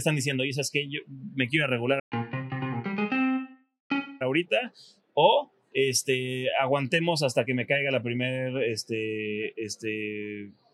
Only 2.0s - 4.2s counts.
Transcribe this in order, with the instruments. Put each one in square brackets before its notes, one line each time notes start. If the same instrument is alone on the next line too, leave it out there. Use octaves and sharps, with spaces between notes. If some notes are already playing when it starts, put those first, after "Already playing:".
[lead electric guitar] A#2
C3
C3
C3
A#2
G3
G#3
C4
C#4